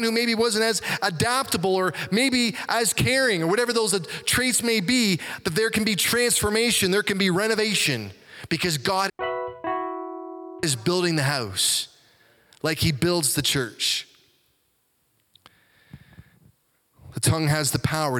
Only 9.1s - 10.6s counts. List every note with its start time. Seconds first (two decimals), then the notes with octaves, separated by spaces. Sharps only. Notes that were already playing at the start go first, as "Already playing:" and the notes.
9.19 F#4 B4 E5 B5
9.64 E4 F#4